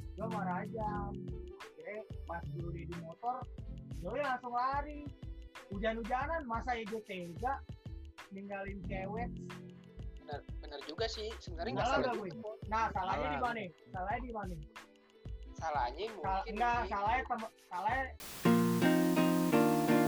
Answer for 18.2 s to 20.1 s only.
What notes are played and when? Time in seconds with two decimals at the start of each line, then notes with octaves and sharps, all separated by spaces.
18.45 A#2 F3 A#3
18.82 F3 C4 D#4
19.16 F3 C4 D#4
19.52 D#3 A#3 D4 F4
19.88 D#3 A#3 D4 F4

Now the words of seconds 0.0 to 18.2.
Gua sama Rajan. Akhirnya pas dulu dia di motor, Doi langsung lari. Hujan-hujanan, masa ya gue tega ninggalin cewek. Bener, bener juga sih. Sebenarnya nggak Salah nggak, Pot. Nah, salahnya Salah. di mana? Salahnya di mana? Salahnya Sal mungkin enggak, ini- salahnya temen salahnya